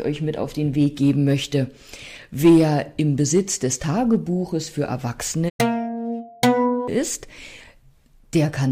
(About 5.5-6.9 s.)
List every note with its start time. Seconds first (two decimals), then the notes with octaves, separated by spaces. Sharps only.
5.60 A#3
6.43 B3